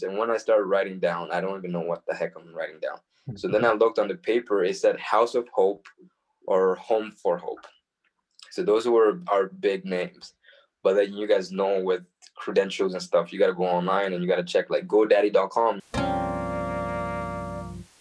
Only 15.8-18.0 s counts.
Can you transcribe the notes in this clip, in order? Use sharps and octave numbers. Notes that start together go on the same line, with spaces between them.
C2 G2 F3 A#3 C4 C#4 D5